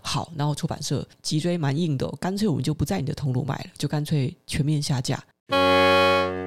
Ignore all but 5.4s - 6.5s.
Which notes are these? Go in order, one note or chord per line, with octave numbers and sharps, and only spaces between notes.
F#2 C#4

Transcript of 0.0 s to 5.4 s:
好，然后出版社脊椎蛮硬的，干脆我们就不在你的通路卖了，就干脆全面下架。